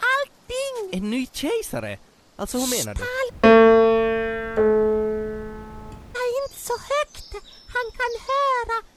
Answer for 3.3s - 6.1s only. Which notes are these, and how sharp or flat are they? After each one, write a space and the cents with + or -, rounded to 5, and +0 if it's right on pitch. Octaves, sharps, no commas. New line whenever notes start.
A3 +40
A3 -35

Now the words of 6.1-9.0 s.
Inte så högt. Han kan höra.